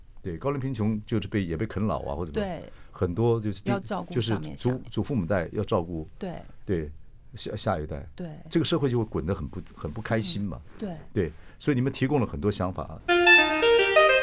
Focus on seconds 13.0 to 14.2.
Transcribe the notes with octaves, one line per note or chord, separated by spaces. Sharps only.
F4
A5
D#4
D#4
A#4
G4
D#5
C5